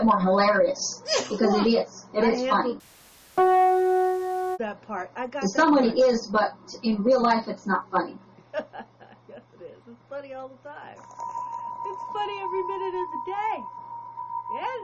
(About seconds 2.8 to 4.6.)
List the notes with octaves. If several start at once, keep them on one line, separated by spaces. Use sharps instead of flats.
F#4